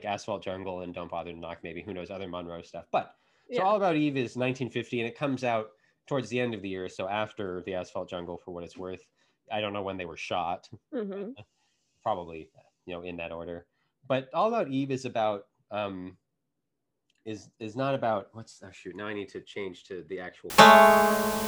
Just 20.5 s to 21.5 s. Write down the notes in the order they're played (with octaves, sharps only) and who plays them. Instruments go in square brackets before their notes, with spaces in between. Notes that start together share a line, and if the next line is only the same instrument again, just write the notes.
[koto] G#3 A3 C#5